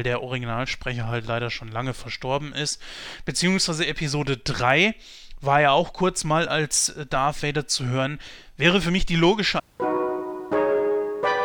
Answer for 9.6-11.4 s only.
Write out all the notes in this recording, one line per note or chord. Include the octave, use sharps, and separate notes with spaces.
D#4 F#4 B4
D#4 G#4 C#5
B4 D5 G5 B5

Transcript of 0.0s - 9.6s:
der Originalsprecher halt leider schon lange verstorben ist, beziehungsweise Episode 3 war ja auch kurz mal als äh, Darth Vader zu hören. Wäre für mich die logische